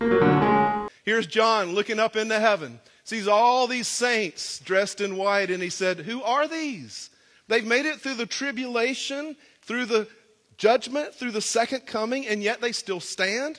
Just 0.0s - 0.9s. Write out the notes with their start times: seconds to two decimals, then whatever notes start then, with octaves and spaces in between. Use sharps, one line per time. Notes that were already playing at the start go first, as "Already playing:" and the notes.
0.01 A#3
0.11 F#3
0.21 D3
0.32 C#4
0.42 G#3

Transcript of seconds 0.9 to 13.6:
here's John looking up into heaven sees all these saints dressed in white, and he said, Who are these? They've made it through the tribulation, through the judgment, through the second coming, and yet they still stand?